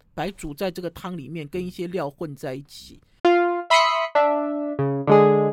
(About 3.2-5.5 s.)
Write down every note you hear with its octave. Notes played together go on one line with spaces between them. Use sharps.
F4 F5
E5 B5 C6 D#6 B6 C#7
D4 E5
C#3
D3 G#3 G#4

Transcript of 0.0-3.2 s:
白煮在这个汤里面，跟一些料混在一起，